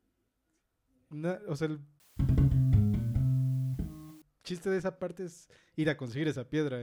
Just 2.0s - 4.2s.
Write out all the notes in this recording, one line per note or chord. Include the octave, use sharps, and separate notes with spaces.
C#3
C3
C#3
C3
G#2
A#2
C3
D#3